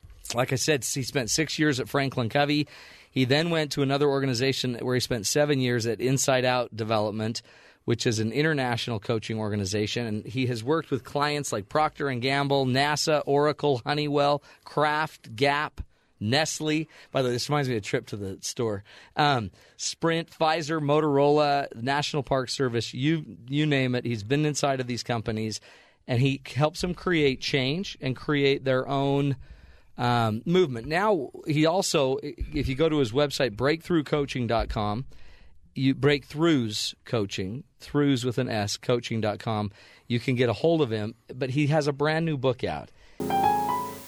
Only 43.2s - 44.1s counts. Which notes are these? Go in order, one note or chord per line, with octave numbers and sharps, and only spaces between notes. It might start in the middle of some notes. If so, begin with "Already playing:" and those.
Already playing: F#2 D3 F3 G#3 C4
G5
G#5
B5